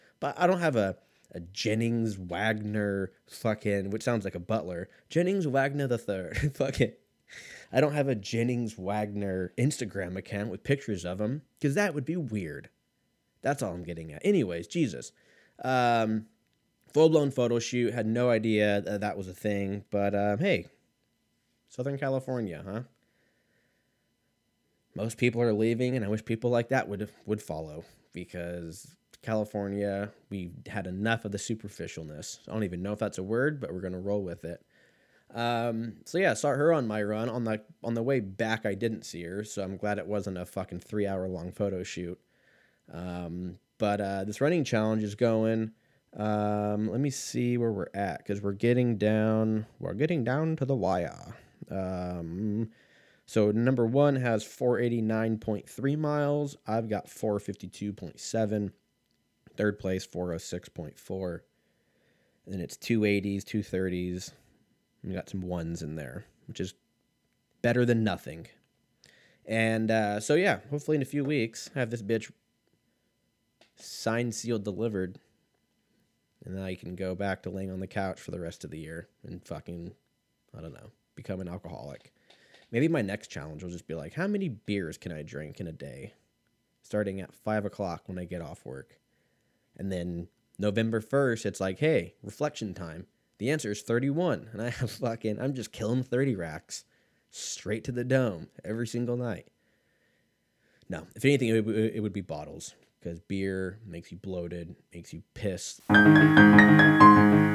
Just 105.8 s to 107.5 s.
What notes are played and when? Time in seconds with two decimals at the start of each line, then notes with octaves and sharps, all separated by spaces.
105.89 G#2 G6
106.05 D#3
106.16 G#6
106.21 D#3
106.37 G#2 G6
106.53 G#2
106.59 A#6
106.68 D#3
106.79 G#6
106.85 D#3
107.00 G#2 C6
107.16 G#2
107.32 D#3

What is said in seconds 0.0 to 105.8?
But I don't have a a Jennings Wagner fucking, which sounds like a butler. Jennings Wagner the third. fucking. I don't have a Jennings Wagner Instagram account with pictures of him because that would be weird. That's all I'm getting at. Anyways, Jesus. Um, full blown photo shoot. Had no idea that, that was a thing, but um, hey, Southern California, huh? Most people are leaving, and I wish people like that would would follow because California, we had enough of the superficialness. I don't even know if that's a word, but we're gonna roll with it. Um, so yeah, saw her on my run. On the on the way back, I didn't see her, so I'm glad it wasn't a fucking three hour long photo shoot. Um, but uh, this running challenge is going. Um, let me see where we're at because we're getting down. We're getting down to the wire. Um, so number one has 489.3 miles. I've got 452.7. Third place, 406.4. And then it's 280s, 230s. We got some ones in there, which is better than nothing. And uh, so, yeah, hopefully in a few weeks, I have this bitch signed, sealed, delivered. And then I can go back to laying on the couch for the rest of the year and fucking, I don't know, become an alcoholic. Maybe my next challenge will just be like, how many beers can I drink in a day? Starting at five o'clock when I get off work. And then November 1st, it's like, hey, reflection time. The answer is 31. And I have fucking, I'm just killing 30 racks straight to the dome every single night. No, if anything, it would, be bottles because beer makes you bloated, makes you piss